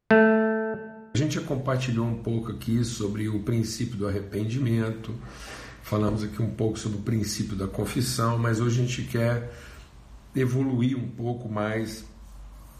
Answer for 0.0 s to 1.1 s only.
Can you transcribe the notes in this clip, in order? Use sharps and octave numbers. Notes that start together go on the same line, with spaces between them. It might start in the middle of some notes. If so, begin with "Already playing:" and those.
A3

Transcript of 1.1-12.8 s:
gente já compartilhou um pouco aqui sobre o princípio do arrependimento, Falamos aqui um pouco sobre o princípio da confissão, mas hoje a gente quer evoluir um pouco mais